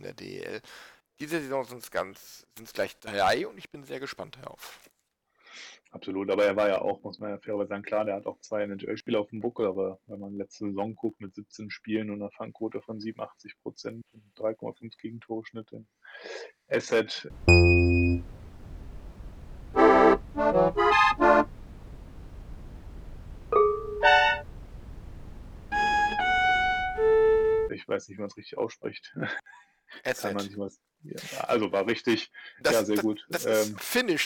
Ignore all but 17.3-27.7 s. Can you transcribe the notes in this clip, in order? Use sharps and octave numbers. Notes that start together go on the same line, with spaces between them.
F2 D#7
G3 C4 E4 G4 A4
A3 D4
E3 F#3
F4 G#4 B5
G#5 A5 C6 D#6
A3 D4 F4
G#4 A4
D5 F#5 A5 A#5
G#5
F#5
A4